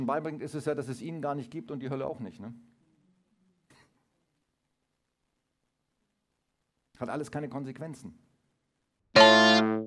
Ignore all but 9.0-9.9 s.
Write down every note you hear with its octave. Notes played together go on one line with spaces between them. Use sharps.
A2 A3 F4 C#5 A5